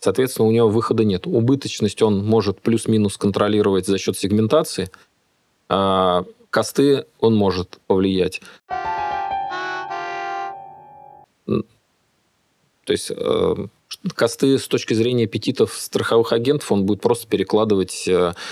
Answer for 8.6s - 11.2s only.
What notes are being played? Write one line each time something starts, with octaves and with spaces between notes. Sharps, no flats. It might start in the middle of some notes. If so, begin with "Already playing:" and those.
F4 G4 F#5
A5
G#5
G5
G5
E4 F#4
F4 G4